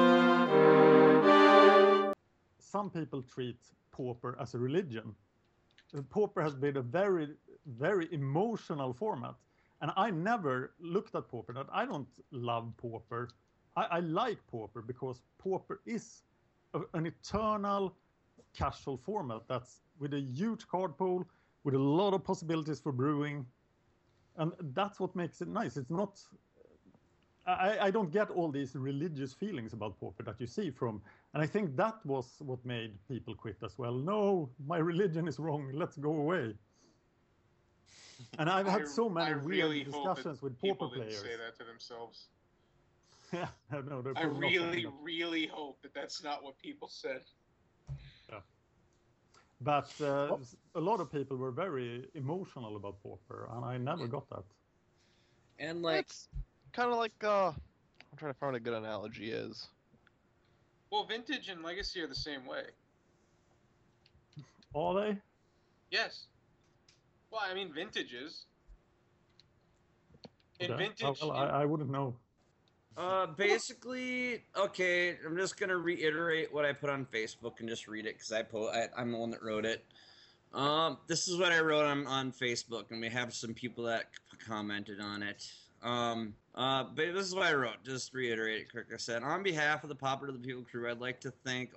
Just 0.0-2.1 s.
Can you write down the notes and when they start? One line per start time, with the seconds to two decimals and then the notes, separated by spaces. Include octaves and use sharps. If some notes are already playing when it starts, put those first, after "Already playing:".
Already playing: F3 B3 F4 C5
0.50 D#3 G3 C4
1.21 G#3 D4 G4 D5